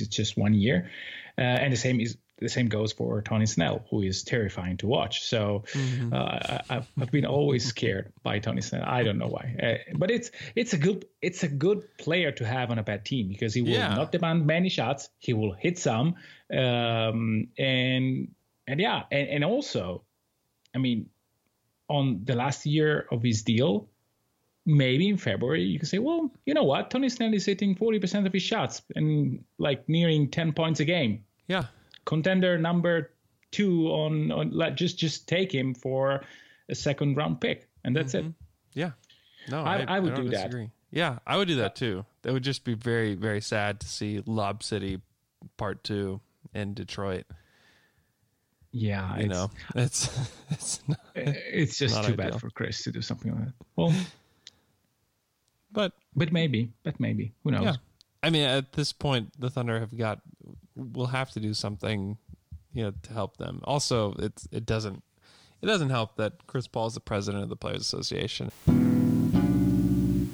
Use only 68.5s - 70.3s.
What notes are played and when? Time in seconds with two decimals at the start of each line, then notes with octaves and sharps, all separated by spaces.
68.67 G#2 B2 E3 B3 C#4
69.33 C2 A#2 F#3 C#4 D4